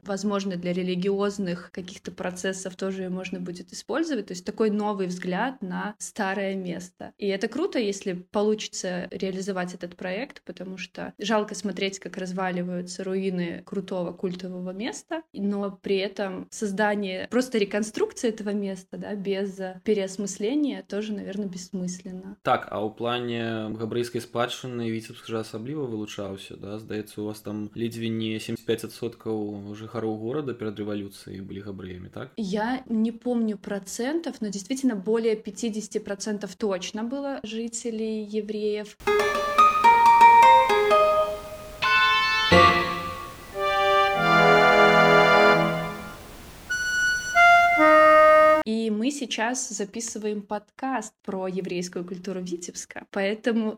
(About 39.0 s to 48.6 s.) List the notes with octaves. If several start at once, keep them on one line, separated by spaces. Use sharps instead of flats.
G#4
D5
D5
D#6
A#4
D6
A#4
C5
G#4
D#5
A4 C6 F#6 C#7
F#2 D#3 F3 A#3 C#6 D6 B6
G4 D5
E3 G#3 B3 D5 F5
F#6
F5
D#4